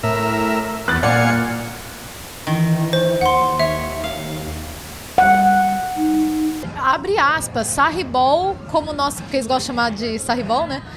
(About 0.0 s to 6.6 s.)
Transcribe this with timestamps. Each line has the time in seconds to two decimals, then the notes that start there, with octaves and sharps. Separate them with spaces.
0.03 A2 A#4 E5
0.88 E2 B3 F#6 A6
1.03 A#2 D5 F5 F#5 G#5 C#7
2.47 D#3 E3
2.93 C5
3.21 D#2 F#5 C6
3.60 C#5 E5
4.04 F5
5.18 G3 F#5
5.97 D#4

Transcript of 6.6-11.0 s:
abre aspas, Sarribol, como nós, porque eles gostam de chamar de Sarribol, né?